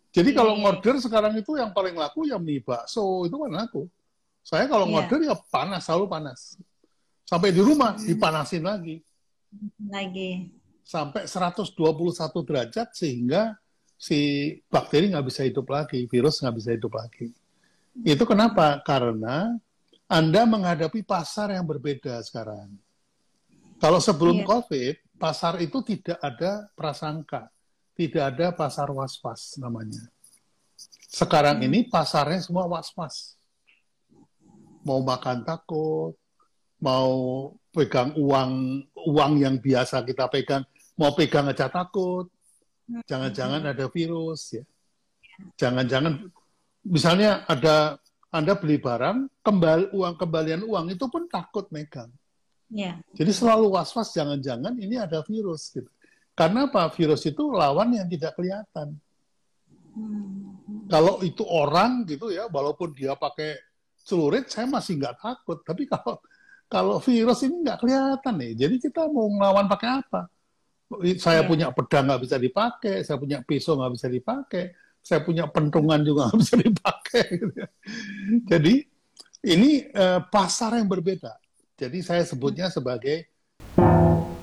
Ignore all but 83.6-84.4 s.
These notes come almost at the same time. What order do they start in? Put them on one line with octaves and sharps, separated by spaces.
F3 G#2 E2